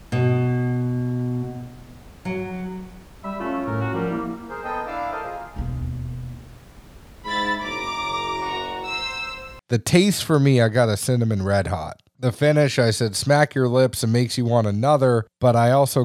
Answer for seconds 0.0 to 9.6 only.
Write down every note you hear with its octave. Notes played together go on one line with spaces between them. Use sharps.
B2
F#3
G3 E5 B5
A3 C#4 F4
A2 A#4
F#4
F3 G3 A#4
A#3 E4
G#4 A#4 C5
B3 A4 D#5 G5
D4 E4 F5 D6 E6
A4 A#4 C5 D#5 F5
F4 G#4
E1 D#2
G#2 E4 B5 A6
F#1 A#5 D6
F#4
C5 E6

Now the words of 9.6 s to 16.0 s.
The taste for me, I got a cinnamon red hot. The finish, I said, smack your lips and makes you want another, but I also